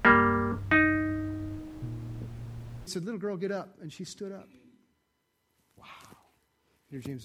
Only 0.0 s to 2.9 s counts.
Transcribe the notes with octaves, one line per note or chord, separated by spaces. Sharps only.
C#2 G2 G3 A#3
D#4
A#2